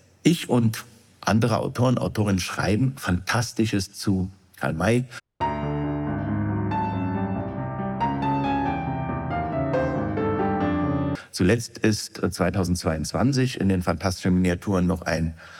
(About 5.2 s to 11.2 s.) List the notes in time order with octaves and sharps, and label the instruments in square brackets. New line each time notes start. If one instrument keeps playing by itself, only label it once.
[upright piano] D2 A#5
D3
D2
G#1
G#2
F#3
G#1 A5
F#2
G3
C2
C3
G3
C#2 A#5
C#3 A5
C#2 G#5
E2 G5
C3
E2
D#2 F5
C#3 E5
D#2 C5
G#1
G2 A4
G3 G4
F2 D4
C#3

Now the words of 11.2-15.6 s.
Zuletzt ist 2022 in den fantastischen Miniaturen noch ein